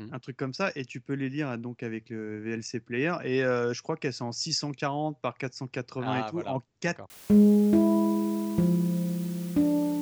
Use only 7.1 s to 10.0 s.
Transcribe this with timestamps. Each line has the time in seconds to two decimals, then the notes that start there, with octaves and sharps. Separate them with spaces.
7.30 G#3
7.73 E4
8.58 F3
9.56 D4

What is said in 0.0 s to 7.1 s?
Un truc comme ça, et tu peux les lire donc avec le VLC Player. Et euh, je crois qu'elles sont en 640 par 480 Ah, et tout, voilà. en 4 D'accord.